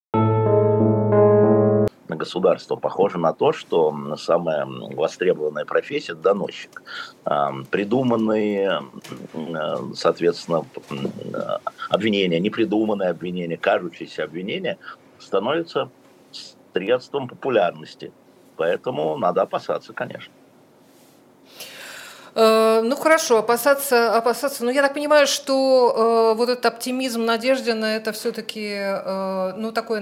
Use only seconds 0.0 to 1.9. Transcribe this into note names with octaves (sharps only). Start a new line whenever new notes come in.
A2 A4
G#3
A2
G#3
A2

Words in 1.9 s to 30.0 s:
на государство похоже на то, что самая востребованная профессия– доносчик. А, придуманные, соответственно, обвинения, непридуманные обвинения, кажущиеся обвинения становятся средством популярности– Поэтому надо опасаться, конечно. Э, ну хорошо, опасаться, опасаться. Но я так понимаю, что э, вот этот оптимизм Надеждина это все-таки э, ну такое